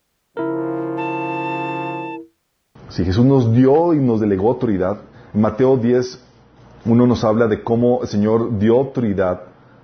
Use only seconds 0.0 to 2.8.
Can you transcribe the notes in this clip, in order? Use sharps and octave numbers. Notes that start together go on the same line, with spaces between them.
C#3 F3 E4 A#4
A5